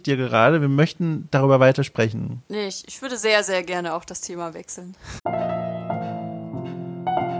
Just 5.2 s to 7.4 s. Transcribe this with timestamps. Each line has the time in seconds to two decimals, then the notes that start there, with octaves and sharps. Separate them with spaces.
5.25 A#2 F3 F5
5.33 E5
5.41 D#5
5.49 E5
5.89 A2 E3 F5
6.53 C3 F3
7.07 F#5
7.17 C3 F3 F5